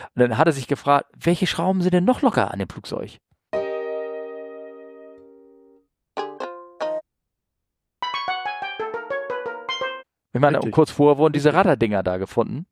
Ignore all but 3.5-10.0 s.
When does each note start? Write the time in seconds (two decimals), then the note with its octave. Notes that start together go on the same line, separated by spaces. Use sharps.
3.53 C#4 G4 A#4 D#5
6.17 D3 G4 G#4
6.40 F4 F#4 C5
6.81 D#3 F3 D#4 D#5
8.02 B5
8.14 C#6
8.28 F#5
8.46 G#5
8.62 G5
8.80 A4
8.94 A#4
9.10 C#5
9.30 B4
9.46 A#4
9.69 C6
9.81 C5